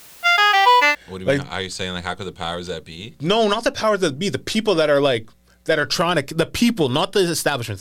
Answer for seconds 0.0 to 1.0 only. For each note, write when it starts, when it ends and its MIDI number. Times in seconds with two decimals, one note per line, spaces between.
0.24 0.33 77
0.38 0.50 68
0.53 0.61 67
0.66 0.77 71
0.81 0.91 62